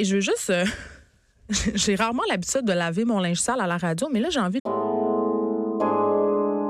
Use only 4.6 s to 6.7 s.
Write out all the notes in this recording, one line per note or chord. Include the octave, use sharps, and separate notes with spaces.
A2 G#3 B3
G#2 G#3 D4 G#4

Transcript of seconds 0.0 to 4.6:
Et je veux juste, euh, j'ai rarement l'habitude de laver mon linge sale à la radio, mais là j'ai envie